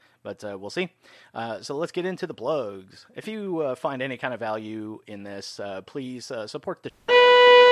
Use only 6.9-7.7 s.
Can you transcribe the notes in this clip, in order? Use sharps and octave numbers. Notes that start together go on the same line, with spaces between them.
B4